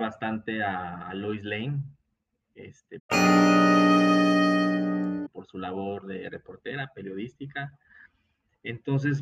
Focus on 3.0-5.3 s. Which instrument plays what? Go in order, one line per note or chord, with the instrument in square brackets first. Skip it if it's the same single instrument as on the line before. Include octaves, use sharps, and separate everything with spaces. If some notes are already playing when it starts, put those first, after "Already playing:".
[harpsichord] B1 G4 [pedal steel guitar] D4 G#4 A#4 [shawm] D#5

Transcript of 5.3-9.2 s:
por su labor de reportera, periodística. Entonces,